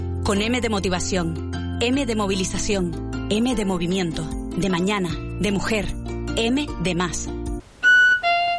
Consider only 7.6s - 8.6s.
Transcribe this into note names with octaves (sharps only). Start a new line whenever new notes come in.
F#6
F5